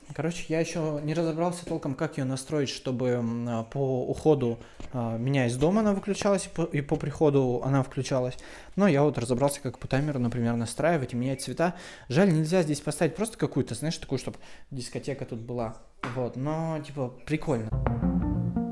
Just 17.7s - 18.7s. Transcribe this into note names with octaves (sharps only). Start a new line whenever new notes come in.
A1 C3
D1 F2 A#2 A#3
B1 F3 F#3 C4
A1 D#2 A#3 D4
A#2 F3
A#3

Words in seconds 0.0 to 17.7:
Короче, я еще не разобрался толком, как ее настроить, чтобы по уходу меня из дома она выключалась, и по, и по приходу она включалась. Но я вот разобрался, как по таймеру, например, настраивать и менять цвета. Жаль, нельзя здесь поставить просто какую-то, знаешь, такую, чтобы дискотека тут была. Вот, но, типа, прикольно.